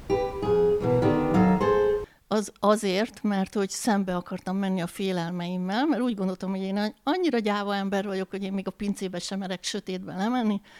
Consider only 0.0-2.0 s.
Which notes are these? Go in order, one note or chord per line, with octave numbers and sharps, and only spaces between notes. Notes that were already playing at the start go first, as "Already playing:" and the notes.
G4 B4
F2 G#4
B2 E3 A#3
D3 D#3 B3 D4 G4
D#2 F#3 D#4 A4 F5
G#4 A4 C5